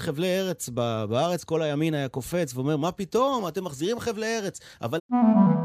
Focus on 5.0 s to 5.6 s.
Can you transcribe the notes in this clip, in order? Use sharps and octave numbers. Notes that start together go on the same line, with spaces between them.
B3
A3
G3
E3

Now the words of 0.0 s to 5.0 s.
חבלי ארץ בארץ, כל הימין היה קופץ ואומר, מה פתאום, אתם מחזירים חבלי ארץ. אבל